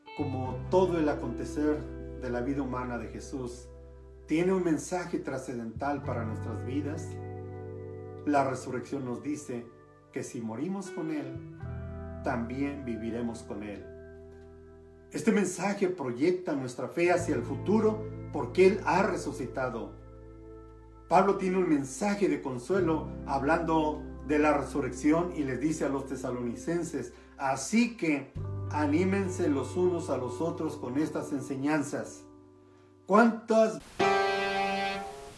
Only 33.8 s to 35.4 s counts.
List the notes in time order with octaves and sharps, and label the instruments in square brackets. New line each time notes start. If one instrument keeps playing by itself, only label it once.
[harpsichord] C#3 E5 [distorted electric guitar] G3 [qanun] G4 [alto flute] G5